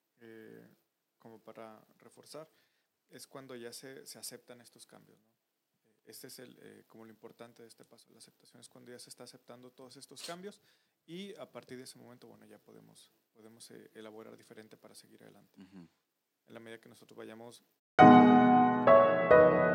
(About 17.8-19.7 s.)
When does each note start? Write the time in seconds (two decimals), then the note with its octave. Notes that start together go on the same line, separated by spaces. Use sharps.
17.99 B2 G#3 D#4 D#5 F#5
18.87 C#5 E5
19.31 B4 D#5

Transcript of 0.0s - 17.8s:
eh, como para reforzar, es cuando ya se, se aceptan estos cambios. ¿no? Eh, Este es el, eh, como lo importante de este paso. La aceptación es cuando ya se está aceptando todos estos cambios y a partir de ese momento, bueno, ya podemos, podemos eh, elaborar diferente para seguir adelante. En la medida que nosotros vayamos